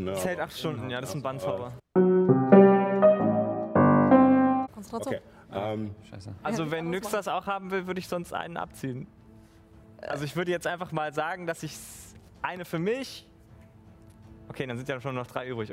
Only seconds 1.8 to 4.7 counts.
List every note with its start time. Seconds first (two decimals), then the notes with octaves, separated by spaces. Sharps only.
1.96 F#3
2.29 C3
2.52 G3
3.02 D#5
3.20 A1
3.75 G1
4.11 C4